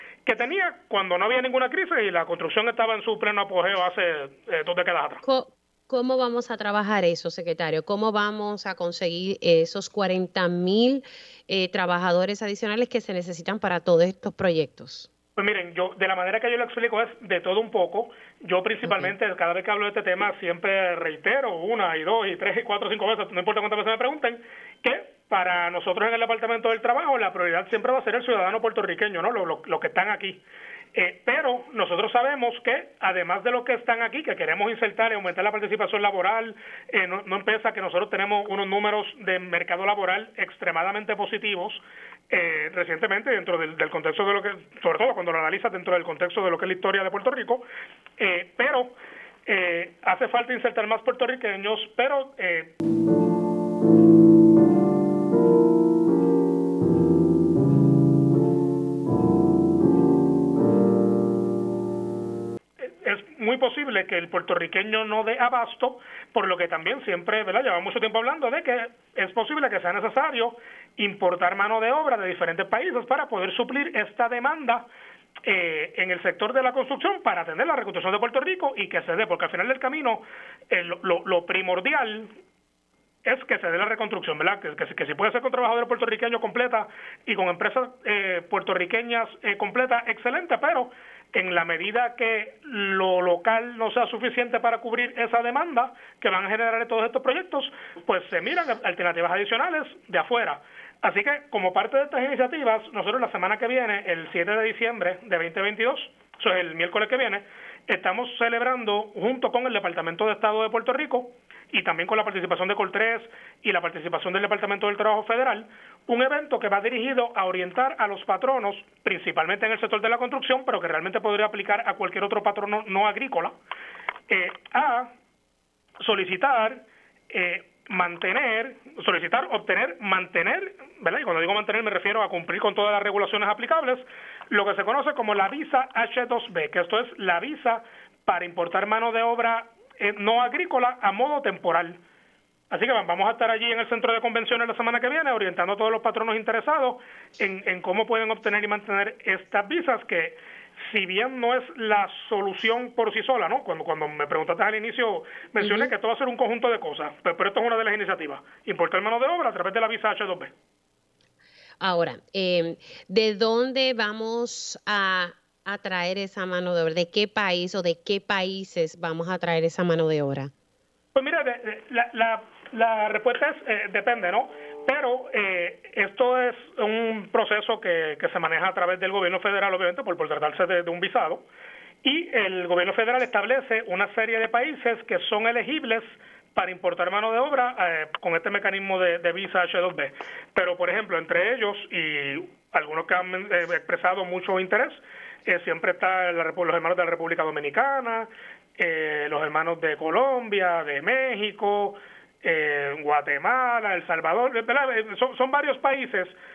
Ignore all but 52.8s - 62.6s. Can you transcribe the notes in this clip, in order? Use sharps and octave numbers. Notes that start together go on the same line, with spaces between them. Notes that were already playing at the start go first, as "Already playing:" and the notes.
Already playing: A2 E3 A#3 D4
F3 A3 D4 A4
A2 E3 A3 D4 F4
D3 G3 D4 F4
F3 A#3 E4 A#4
F3 C#4 G4 A#4
F2 E3 A#3 C#4 G4
C#3 E3 G3
F3 C#4 F4 A4
F2 D3 G3 A#3 E4
D3 F3 A#3 C#4 G4
A#2 G3 A#3 D4 A4